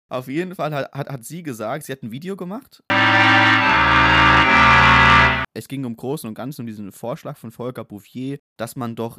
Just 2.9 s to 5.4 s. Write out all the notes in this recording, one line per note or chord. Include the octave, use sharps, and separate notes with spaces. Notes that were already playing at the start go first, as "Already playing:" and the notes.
Already playing: A2 G3 C4 D#4
G5
D2 C3 F#3 C4 D#4 A5
A#5
D2 C3 F#3 A3 C4 G5